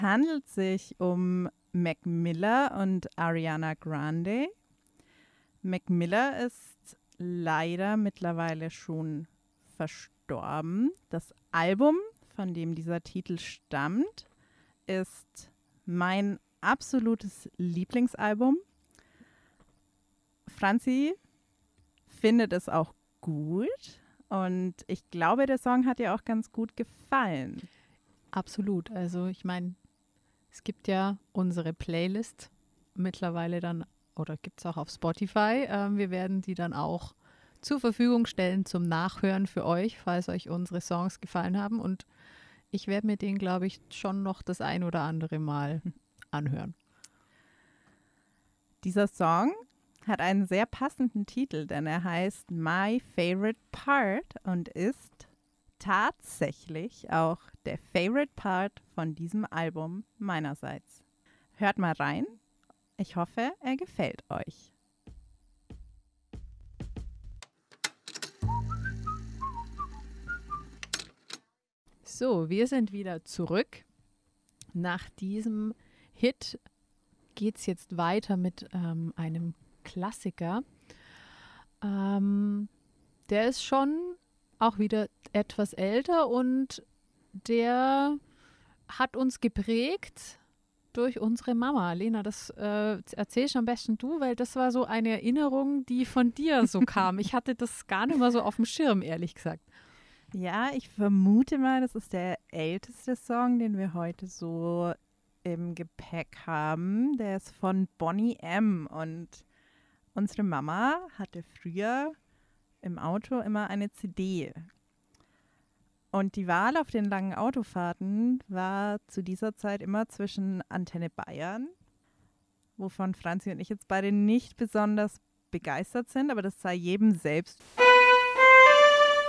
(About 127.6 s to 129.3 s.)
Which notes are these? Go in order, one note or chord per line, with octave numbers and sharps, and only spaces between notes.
B4
C5
D5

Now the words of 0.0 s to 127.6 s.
handelt sich um Mac Miller und Ariana Grande. Mac Miller ist leider mittlerweile schon verstorben. Das Album, von dem dieser Titel stammt, ist mein absolutes Lieblingsalbum. Franzi findet es auch gut und ich glaube, der Song hat ihr auch ganz gut gefallen. Absolut. Also ich meine, es gibt ja unsere Playlist mittlerweile dann, oder gibt es auch auf Spotify. Ähm, wir werden die dann auch zur Verfügung stellen zum Nachhören für euch, falls euch unsere Songs gefallen haben. Und ich werde mir den, glaube ich, schon noch das ein oder andere Mal anhören. Dieser Song hat einen sehr passenden Titel, denn er heißt My Favorite Part und ist tatsächlich auch der Favorite Part von diesem Album meinerseits. Hört mal rein. Ich hoffe, er gefällt euch. So, wir sind wieder zurück. Nach diesem Hit geht es jetzt weiter mit ähm, einem Klassiker. Ähm, der ist schon auch wieder etwas älter und der hat uns geprägt durch unsere Mama. Lena, das äh, erzählst am besten du, weil das war so eine Erinnerung, die von dir so kam. Ich hatte das gar nicht mehr so auf dem Schirm, ehrlich gesagt. Ja, ich vermute mal, das ist der älteste Song, den wir heute so im Gepäck haben. Der ist von Bonnie M. Und unsere Mama hatte früher im Auto immer eine CD. Und die Wahl auf den langen Autofahrten war zu dieser Zeit immer zwischen Antenne Bayern, wovon Franzi und ich jetzt beide nicht besonders begeistert sind, aber das sei jedem selbst